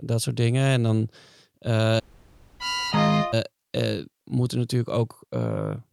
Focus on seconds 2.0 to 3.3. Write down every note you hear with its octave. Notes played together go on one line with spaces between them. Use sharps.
B5 F6
D#3 G#3 F4 D#5 A#5